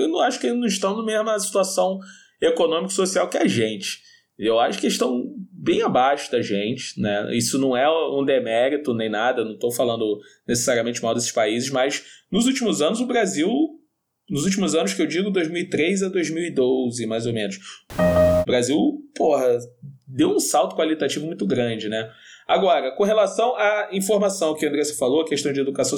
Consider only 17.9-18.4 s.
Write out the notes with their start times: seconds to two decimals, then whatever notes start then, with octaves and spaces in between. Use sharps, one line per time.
17.98 F2 D#5
18.16 D#5